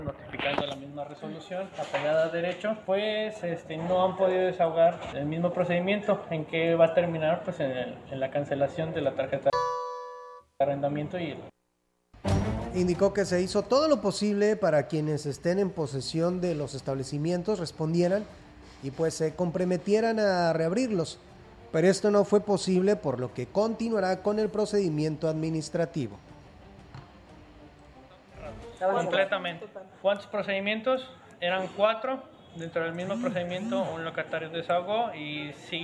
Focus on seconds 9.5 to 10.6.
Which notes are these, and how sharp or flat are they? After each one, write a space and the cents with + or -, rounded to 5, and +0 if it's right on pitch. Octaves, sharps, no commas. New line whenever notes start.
B4 +0 D5 -40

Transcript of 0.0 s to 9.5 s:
notificando la misma resolución apegada a derecho. Pues este, no han podido desahogar el mismo procedimiento en que va a terminar pues en, en la cancelación de la tarjeta